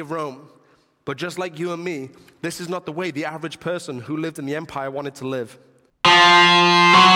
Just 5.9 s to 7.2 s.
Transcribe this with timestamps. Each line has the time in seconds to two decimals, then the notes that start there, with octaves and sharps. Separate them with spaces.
6.05 F3
6.93 F#3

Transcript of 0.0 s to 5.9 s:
of Rome. But just like you and me, this is not the way the average person who lived in the empire wanted to live.